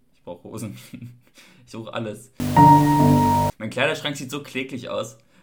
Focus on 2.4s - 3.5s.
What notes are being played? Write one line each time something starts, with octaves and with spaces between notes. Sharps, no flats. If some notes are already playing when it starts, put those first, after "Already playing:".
Already playing: G1
D3 A#5
G1